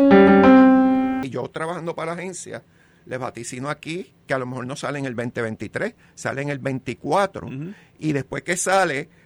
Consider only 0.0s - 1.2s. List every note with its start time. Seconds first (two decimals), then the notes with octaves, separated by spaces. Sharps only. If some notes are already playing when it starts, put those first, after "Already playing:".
Already playing: C#4
0.11 G3
0.27 G3
0.44 C4